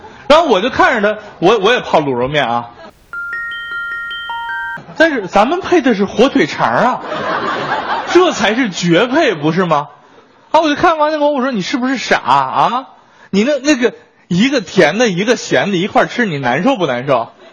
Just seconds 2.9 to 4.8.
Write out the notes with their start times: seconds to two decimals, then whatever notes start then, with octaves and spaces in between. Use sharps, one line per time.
3.13 F6
3.33 A#6
3.51 G7
3.71 F6
3.92 A#6
4.11 G7
4.29 A#5
4.49 G6